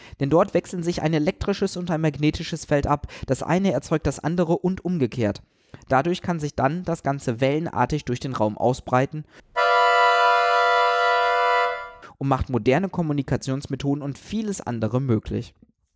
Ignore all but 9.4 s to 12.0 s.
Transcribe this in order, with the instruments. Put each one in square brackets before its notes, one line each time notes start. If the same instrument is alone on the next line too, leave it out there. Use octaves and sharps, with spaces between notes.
[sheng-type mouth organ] B4 D5 E5 F5 B5